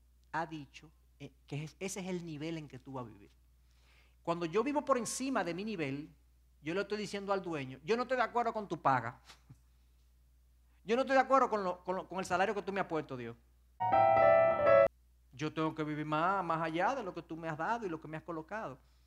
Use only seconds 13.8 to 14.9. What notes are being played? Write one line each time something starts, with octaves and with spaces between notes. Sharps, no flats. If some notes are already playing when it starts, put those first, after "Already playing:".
Already playing: F#5 A#5
E5 G5
E5
D5
E5
D5
C#5 E5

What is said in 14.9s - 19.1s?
Yo tengo que vivir más, más allá de lo que tú me has dado y lo que me has colocado.